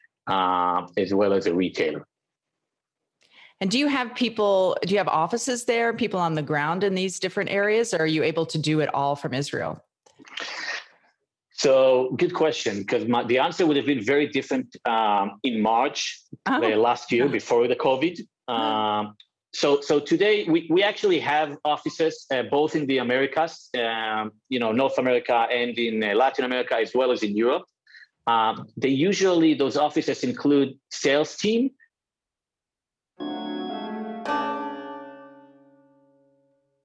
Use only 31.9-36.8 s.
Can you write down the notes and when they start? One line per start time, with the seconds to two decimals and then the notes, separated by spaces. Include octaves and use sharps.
33.20 F#3 A3 C4 D4 F4 F#4 G#6
33.69 G#3 A3 F5
34.25 C#3 D4